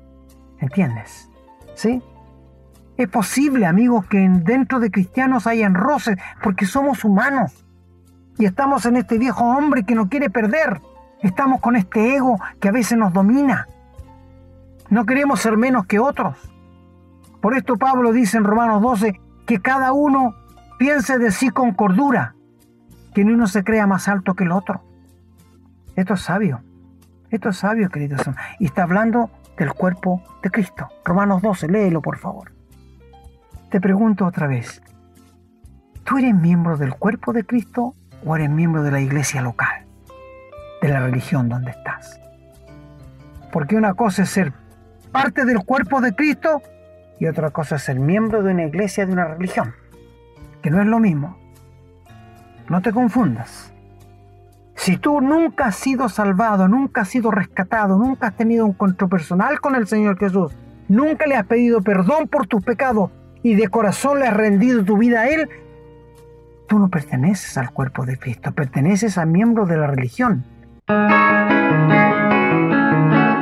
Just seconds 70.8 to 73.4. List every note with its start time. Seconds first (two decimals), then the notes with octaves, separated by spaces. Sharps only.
70.89 G#3
71.09 D#4 A4 C#5
71.30 G#3
71.49 C#4 E4 B4
71.70 D#3
71.90 G#3 C#4 G#4
72.11 G#3
72.31 C#4 F#4 B4
72.51 E3
72.71 A3 C#4
72.91 D#3
73.12 A3 C#4 F#4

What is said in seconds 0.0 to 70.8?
¿Entiendes? ¿Sí? Es posible, amigos, que dentro de cristianos hayan roces, porque somos humanos. Y estamos en este viejo hombre que no quiere perder. Estamos con este ego que a veces nos domina. No queremos ser menos que otros. Por esto Pablo dice en Romanos 12 que cada uno piense de sí con cordura, que ni uno se crea más alto que el otro. Esto es sabio. Esto es sabio, queridos. Y está hablando del cuerpo de Cristo. Romanos 12, léelo por favor. Te pregunto otra vez. ¿Tú eres miembro del cuerpo de Cristo o eres miembro de la iglesia local? De la religión donde estás. Porque una cosa es ser parte del cuerpo de Cristo y otra cosa es ser miembro de una iglesia, de una religión. Que no es lo mismo. No te confundas. Si tú nunca has sido salvado, nunca has sido rescatado, nunca has tenido un encuentro personal con el Señor Jesús, nunca le has pedido perdón por tus pecados y de corazón le has rendido tu vida a Él, tú no perteneces al cuerpo de Cristo, perteneces a miembro de la religión,